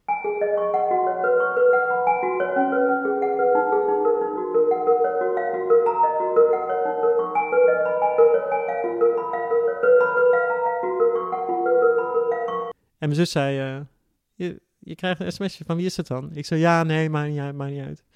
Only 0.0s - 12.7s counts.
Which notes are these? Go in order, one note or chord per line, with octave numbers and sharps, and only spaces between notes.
G#5
G#4
D#5
C#6
F#5
F#4
C#5
B4
C#6
B4
F#5
B5
G#5
F#4
C#5
C#4
B4
C#4
G#4
F#5
B4
D#4
G#4
D#4
A#4
D#4
F#4
A#4
F#5
A#4
C#5
F#4
F5
F#4
A#4
A#5
D#5
F#4
A#4
F#5
C#5
D#4
A#4
C#6
G#5
B4
D#5
B5
G#5
A#4
C#5
G#5
F5
F4
A#4
B5
F5
A#4
C#5
B4
B5
B4
F5
A#5
F5
F#4
A#4
C#6
F#5
F4
B4
A#4
B5
A#4
F5
C#6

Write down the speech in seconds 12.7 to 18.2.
mijn zus zei, eh, je, je krijgt een sms'je, van wie is het dan? Ik zei, ja, nee, maakt niet uit, maakt niet uit.